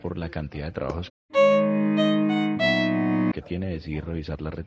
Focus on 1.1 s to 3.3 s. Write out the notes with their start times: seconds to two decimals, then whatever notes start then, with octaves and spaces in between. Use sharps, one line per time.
1.35 D#3 G#3 D#4 C#5
1.98 D#5
2.30 F#5
2.60 A#2 F#3 B3 D#4 E5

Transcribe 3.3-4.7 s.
que tiene, decidí revisar la red